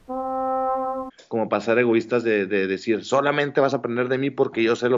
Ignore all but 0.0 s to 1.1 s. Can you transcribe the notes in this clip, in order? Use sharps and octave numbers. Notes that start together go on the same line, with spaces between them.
C4